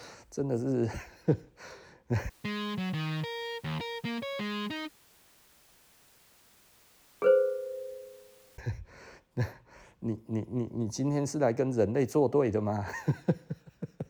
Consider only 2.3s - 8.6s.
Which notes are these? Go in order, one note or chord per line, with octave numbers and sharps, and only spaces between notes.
G#3
F#3
D#3
A#4
D#2
A#4
A#3
C#5
G#3
D#4
G#4 B4 C5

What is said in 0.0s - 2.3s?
真的是，